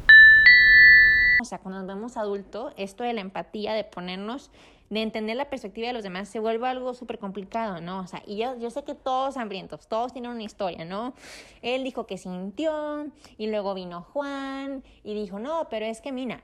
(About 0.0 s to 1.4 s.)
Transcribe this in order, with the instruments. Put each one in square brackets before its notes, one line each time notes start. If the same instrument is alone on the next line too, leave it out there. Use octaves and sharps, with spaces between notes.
[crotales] A6
B6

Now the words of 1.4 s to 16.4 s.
O sea, cuando nos vemos adultos, esto de la empatía, de ponernos de entender la perspectiva de los demás se vuelve algo súper complicado, ¿no? O sea, y yo, yo sé que todos hambrientos, todos tienen una historia, ¿no? Él dijo que sintió y luego vino Juan y dijo, no, pero es que mira,